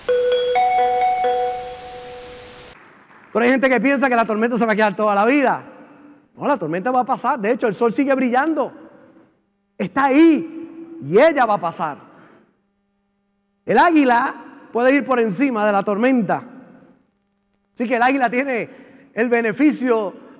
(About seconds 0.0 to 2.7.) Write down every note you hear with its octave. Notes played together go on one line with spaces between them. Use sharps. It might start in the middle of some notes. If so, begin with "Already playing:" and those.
B4
B4
F#5
B4
F#5
B4